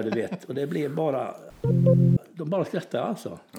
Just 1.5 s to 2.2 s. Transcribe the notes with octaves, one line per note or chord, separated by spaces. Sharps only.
C3 F3 A#4
C5